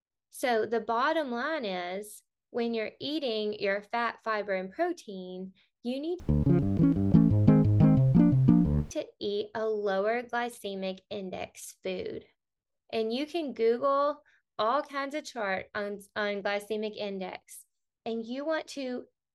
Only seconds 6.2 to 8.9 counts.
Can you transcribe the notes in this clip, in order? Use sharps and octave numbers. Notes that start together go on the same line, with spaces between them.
D2
C#3 F3
G2
E3 A3 C#4
G2
E3 A3 C#4
G#2
D#3 G#3 C4
G#2
D#3 G#3 C4
C3
F3 A#3 D4
C3
F3 A#3 D4
D2